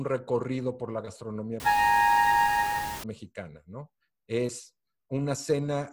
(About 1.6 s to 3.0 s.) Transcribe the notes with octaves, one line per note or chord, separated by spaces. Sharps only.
G#5 A#5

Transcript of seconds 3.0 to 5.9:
mexicana, ¿no? Es una cena